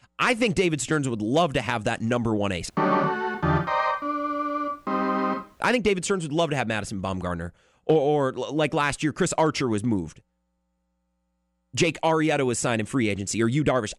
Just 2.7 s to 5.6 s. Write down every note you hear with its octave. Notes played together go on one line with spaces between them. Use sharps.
D#3 F#3 G3 A3 C#4 D4
A3 F#4
E2 D3 F3 D#4 G4 A5
C5 D5 D#5 G5 A#5
D4
G3 C4 D#4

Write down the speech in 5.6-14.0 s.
I think David Stearns would love to have Madison Bumgarner, or, or like last year, Chris Archer was moved. Jake Arrieta was signed in free agency, or Yu Darvish.